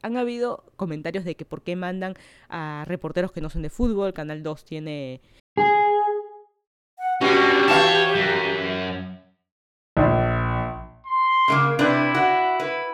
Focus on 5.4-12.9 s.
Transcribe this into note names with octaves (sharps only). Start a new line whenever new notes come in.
G#4
F#5
B2 C#4 D4 F#4 G4
E3 F#4 C#5 F5 A5
F#2
A#1
C6
C#3 A3 A#3
C3 D4 E4 B4
F#4
B4